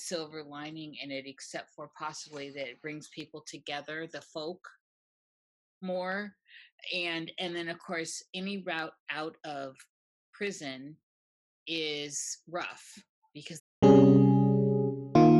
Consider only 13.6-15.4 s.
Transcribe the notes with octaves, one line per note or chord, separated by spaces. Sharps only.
C3 G3 C#4 G#4
D#3 A#3 F4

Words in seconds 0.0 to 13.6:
silver lining in it except for possibly that it brings people together the folk more and and then of course any route out of prison is rough because